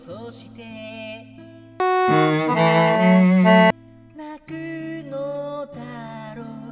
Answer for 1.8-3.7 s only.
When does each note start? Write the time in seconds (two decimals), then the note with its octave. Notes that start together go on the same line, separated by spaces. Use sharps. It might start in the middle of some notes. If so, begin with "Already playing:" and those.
Already playing: F#4
2.11 D#3
2.48 B3
2.55 E3 A3
3.00 F#3
3.45 A3